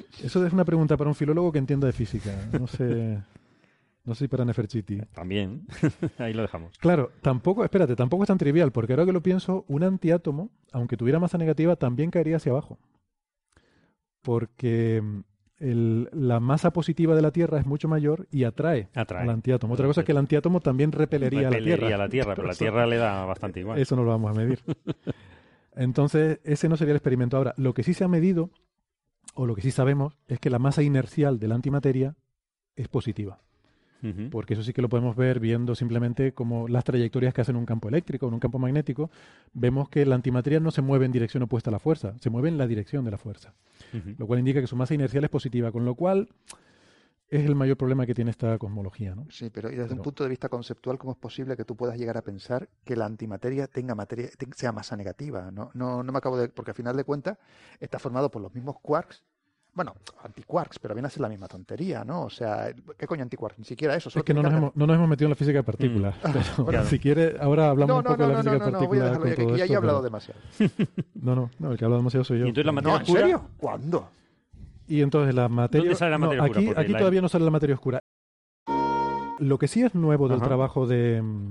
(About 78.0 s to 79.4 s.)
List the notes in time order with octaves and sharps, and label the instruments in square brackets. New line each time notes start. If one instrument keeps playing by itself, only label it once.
[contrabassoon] C#2 [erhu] A#4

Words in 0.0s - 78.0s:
Eso es una pregunta para un filólogo que entienda de física. No sé, no sé si para Neferchiti. También. Ahí lo dejamos. Claro, tampoco, espérate, tampoco es tan trivial, porque ahora que lo pienso, un antiátomo, aunque tuviera masa negativa, también caería hacia abajo. Porque mm, el- la masa positiva de la Tierra es mucho mayor y atrae, Atrae. al antiátomo. Otra cosa es que el antiátomo también repelería, a la Repelería Tierra. a la Tierra, pero la Eso- Tierra le da bastante igual. Eso no lo vamos a medir. Entonces, ese no sería el experimento. Ahora, lo que sí se ha medido, o lo que sí sabemos, es que la masa inercial de la antimateria es positiva. Porque eso sí que lo podemos ver viendo simplemente como las trayectorias que hacen un campo eléctrico o en un campo magnético. Vemos que la antimateria no se mueve en dirección opuesta a la fuerza, se mueve en la dirección de la fuerza. Lo cual indica que su masa inercial es positiva, con lo cual es el mayor problema que tiene esta cosmología. ¿no? Sí, pero y desde un punto de vista conceptual, ¿cómo es posible que tú puedas llegar a pensar que la antimateria tenga materia, te- sea masa negativa? No, no, no me acabo de. Porque al final de cuentas está formado por los mismos quarks. Bueno, antiquarks, pero viene a ser la misma tontería, ¿no? O sea, ¿qué coño antiquarks? Ni siquiera eso. solo Es que no nos, hemos, no nos hemos metido en la física de partículas. pero Claro. si quiere, ahora hablamos No, un no, poco no, de la no, física no, de no, voy a partículas. ya, que todo aquí ya he hablado pero- demasiado. No, no, no, el que ha hablado demasiado soy yo. Y entonces la No, materia ¿en serio? ¿Cuándo? Y entonces la materia. ¿Dónde sale la no, materia oscura? Aquí, aquí la- todavía no sale la materia oscura.